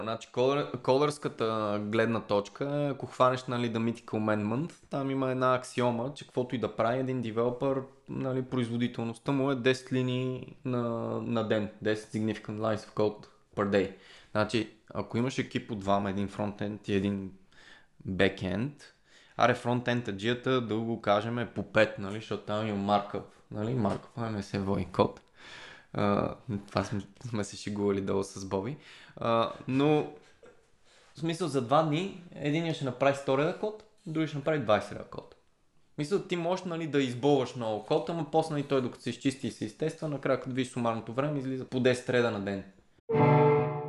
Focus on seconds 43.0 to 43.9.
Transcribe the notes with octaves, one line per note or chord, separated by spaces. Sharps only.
B2 D3 D#3 A4